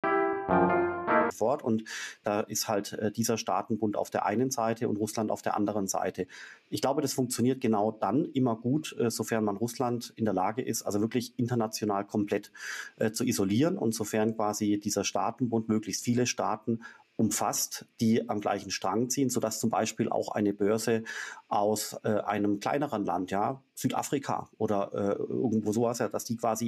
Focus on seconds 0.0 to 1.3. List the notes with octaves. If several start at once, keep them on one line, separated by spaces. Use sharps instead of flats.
E4 G4
F#2 F3 G5
F4
A3 A#3 D#4 E4 A#4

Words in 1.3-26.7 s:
so fort. Und da ist halt äh, dieser Staatenbund auf der einen Seite und Russland auf der anderen Seite. Ich glaube, das funktioniert genau dann immer gut, äh, sofern man Russland in der Lage ist, also wirklich international komplett äh, zu isolieren und sofern quasi dieser Staatenbund möglichst viele Staaten umfasst, die am gleichen Strang ziehen, sodass zum Beispiel auch eine Börse aus äh, einem kleineren Land, ja, Südafrika oder äh, irgendwo sowas, ja, dass die quasi